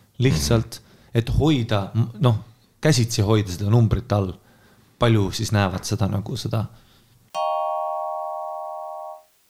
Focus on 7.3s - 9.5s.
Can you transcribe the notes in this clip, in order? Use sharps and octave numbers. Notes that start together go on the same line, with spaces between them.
D#5 F5 G5 A#5 C#6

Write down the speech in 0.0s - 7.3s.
lihtsalt, et hoida noh käsitsi hoida seda numbrit all. palju siis näevad seda nagu seda